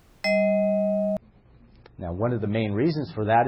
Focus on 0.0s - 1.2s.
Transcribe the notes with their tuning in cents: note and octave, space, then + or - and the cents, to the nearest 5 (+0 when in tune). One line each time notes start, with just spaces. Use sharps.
G3 +0 D#5 +25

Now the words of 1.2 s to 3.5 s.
Now, one of the main reasons for that